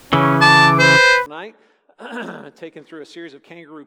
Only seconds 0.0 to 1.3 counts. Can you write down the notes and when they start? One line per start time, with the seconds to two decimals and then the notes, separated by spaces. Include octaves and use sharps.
0.13 C#3 E3 C#4
0.41 A5 D6
0.80 B4 C5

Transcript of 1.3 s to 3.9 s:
night, taken through a series of kangaroo